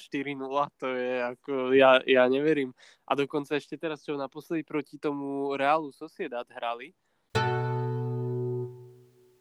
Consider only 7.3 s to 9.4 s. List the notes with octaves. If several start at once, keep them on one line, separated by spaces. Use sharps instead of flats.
B2 F#4 A4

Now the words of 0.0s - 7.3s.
4-0, to je ako, ja, ja neverím. A dokonca ešte teraz, čo naposledy proti tomu Realu Sociedad hrali,